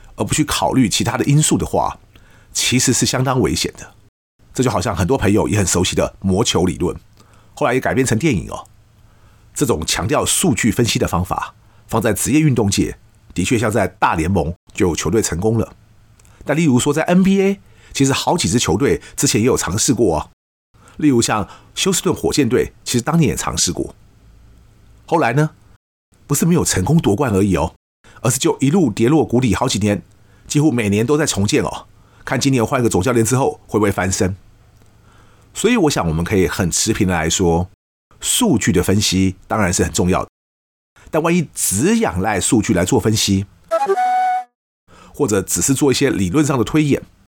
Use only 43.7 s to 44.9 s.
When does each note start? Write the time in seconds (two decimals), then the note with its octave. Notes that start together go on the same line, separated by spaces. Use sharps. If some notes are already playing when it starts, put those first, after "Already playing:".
43.71 E5
43.79 G#5
43.88 G4
43.96 F#5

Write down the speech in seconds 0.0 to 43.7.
而不去考虑其他的因素的话，其实是相当危险的。这就好像很多朋友也很熟悉的魔球理论，后来也改编成电影哦。这种强调数据分析的方法，放在职业运动界，的确像在大联盟就有球队成功了。但例如说在 NBA。其实好几支球队之前也有尝试过啊，例如像休斯顿火箭队，其实当年也尝试过。后来呢，不是没有成功夺冠而已哦，而是就一路跌落谷底好几年，几乎每年都在重建哦。看今年换一个总教练之后会不会翻身？所以我想我们可以很持平的来说，数据的分析当然是很重要的，但万一只仰赖数据来做分析，